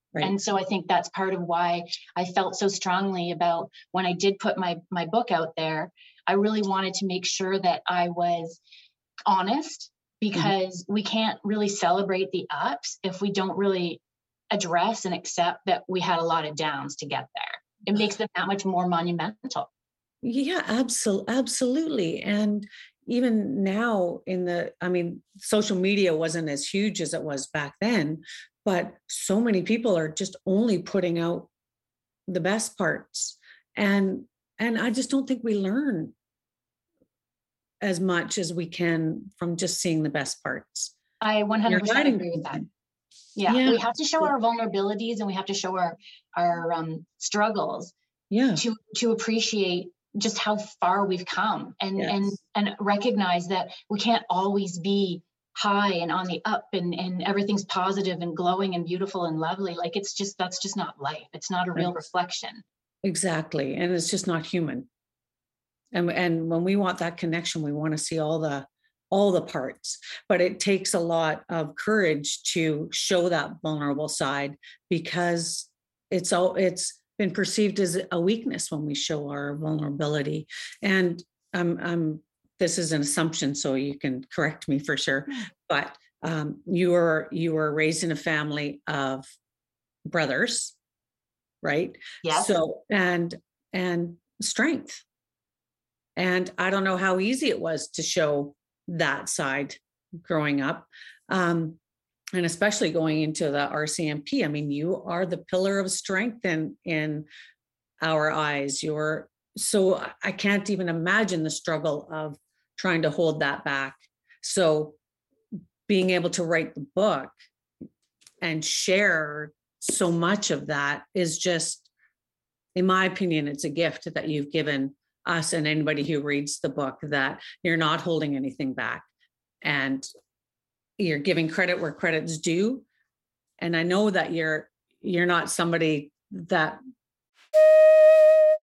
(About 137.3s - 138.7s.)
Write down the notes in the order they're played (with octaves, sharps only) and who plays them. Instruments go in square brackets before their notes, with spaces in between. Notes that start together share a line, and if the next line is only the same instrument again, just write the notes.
[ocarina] D#5